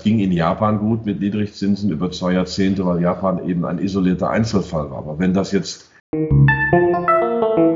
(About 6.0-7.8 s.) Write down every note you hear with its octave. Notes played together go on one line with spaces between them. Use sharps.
D#3
C#2
A5
F3
F4
E5
A#3
A3
E3